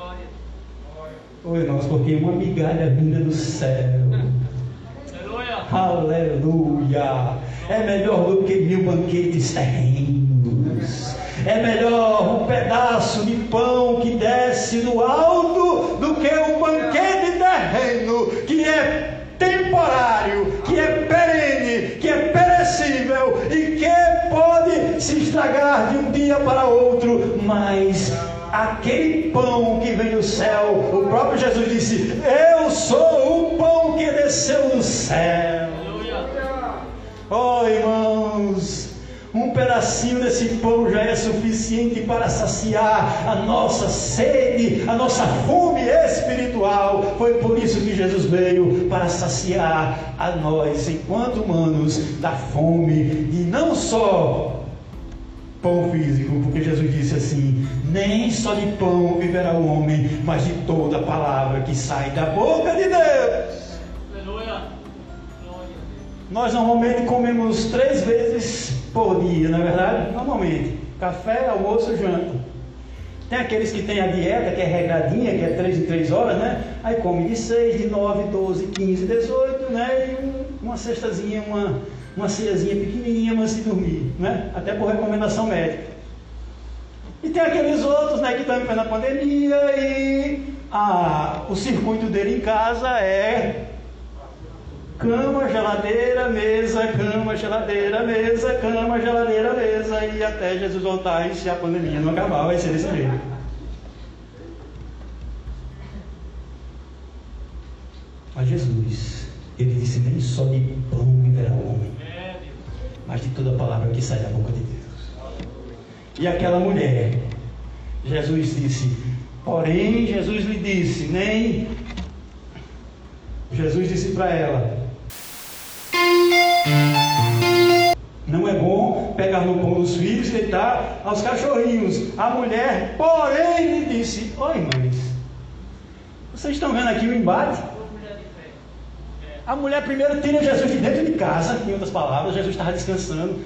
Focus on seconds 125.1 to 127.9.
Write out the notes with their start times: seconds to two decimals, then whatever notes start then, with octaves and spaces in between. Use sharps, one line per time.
125.94 F4
126.32 F5
126.66 D3
126.95 A5
127.18 A#2
127.42 F4
127.69 F5